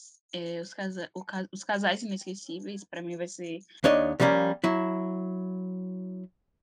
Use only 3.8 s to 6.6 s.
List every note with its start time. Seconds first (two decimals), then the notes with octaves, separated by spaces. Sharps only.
3.84 D#2 D4 C#5 D#5
4.20 D3 F3 G3 A#3 C#4
4.64 F#3 E4